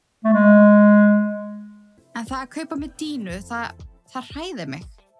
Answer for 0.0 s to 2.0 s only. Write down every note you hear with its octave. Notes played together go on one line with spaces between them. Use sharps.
A3
G#3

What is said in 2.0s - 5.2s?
en það að kaupa með dínu, það, það hræði mig.